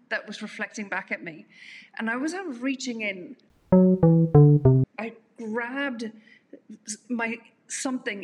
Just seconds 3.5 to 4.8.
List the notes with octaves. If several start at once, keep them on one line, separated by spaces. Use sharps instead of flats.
F#3
E3
D3
C3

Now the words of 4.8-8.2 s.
I grabbed my something